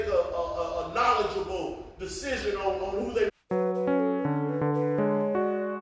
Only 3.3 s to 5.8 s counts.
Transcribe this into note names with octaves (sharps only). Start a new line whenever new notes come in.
F#3 B4
B4
C#4
A4
B4
D3 A4
B4
D3
B4
G#3 C#5
F#4 D5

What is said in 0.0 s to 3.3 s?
a, a, a knowledgeable decision on, on who they